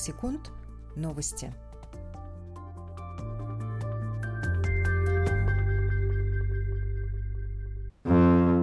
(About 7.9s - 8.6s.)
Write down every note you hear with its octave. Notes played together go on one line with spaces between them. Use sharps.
F2